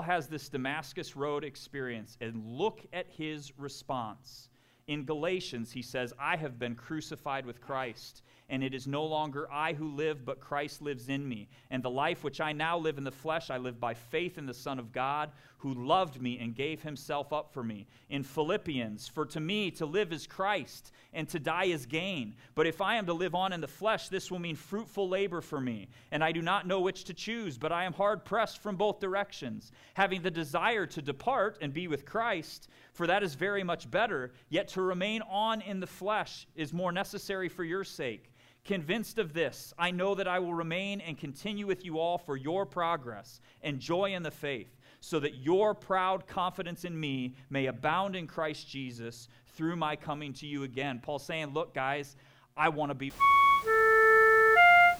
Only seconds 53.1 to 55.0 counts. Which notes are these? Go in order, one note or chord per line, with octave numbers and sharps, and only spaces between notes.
C#6
A4
F5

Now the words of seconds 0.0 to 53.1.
has this Damascus Road experience, and look at his response. In Galatians, he says, I have been crucified with Christ, and it is no longer I who live, but Christ lives in me. And the life which I now live in the flesh, I live by faith in the Son of God, who loved me and gave himself up for me. In Philippians, for to me to live is Christ, and to die is gain. But if I am to live on in the flesh, this will mean fruitful labor for me. And I do not know which to choose, but I am hard pressed from both directions, having the desire to depart and be with Christ, for that is very much better, yet to remain on in the flesh is more necessary for your sake. Convinced of this, I know that I will remain and continue with you all for your progress and joy in the faith, so that your proud confidence in me may abound in Christ Jesus through my coming to you again. Paul's saying, Look, guys, I want to be